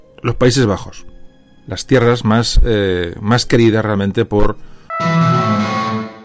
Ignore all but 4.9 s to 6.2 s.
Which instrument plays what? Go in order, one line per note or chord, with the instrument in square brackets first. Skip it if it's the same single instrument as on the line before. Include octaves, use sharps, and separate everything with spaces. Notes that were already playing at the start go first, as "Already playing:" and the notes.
Already playing: [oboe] E5
[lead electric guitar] E3
B2
A2
G#2
A2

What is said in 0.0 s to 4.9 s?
Países Bajos. Las tierras más, eh, más queridas realmente por,